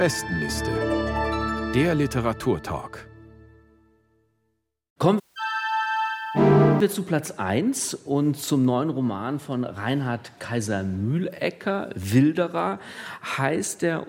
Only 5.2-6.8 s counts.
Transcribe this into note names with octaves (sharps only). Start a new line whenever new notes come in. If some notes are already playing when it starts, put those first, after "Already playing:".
A5 E6 G6
D3 G3 G#3 A#3 E4 G4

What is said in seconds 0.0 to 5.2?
Bestenliste. Der Literaturtalk. Kommen